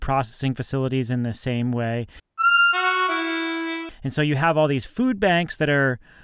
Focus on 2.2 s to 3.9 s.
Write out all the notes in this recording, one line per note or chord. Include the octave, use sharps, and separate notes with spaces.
F6
F#4
E4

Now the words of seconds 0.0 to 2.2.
processing facilities in the same way.